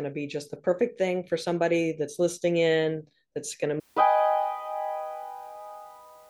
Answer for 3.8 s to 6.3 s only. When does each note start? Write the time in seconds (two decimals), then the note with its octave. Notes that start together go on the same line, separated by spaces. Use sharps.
3.96 B4 D#5 G5 G#5